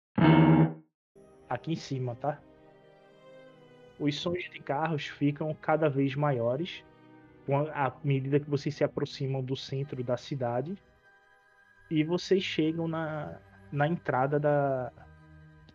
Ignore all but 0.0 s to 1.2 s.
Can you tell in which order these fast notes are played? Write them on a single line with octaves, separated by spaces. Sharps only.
G#2 E2 D#3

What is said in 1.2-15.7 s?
aqui em cima, tá? Os sons de carros ficam cada vez maiores à medida que vocês se aproximam do centro da cidade e vocês chegam na, na entrada da,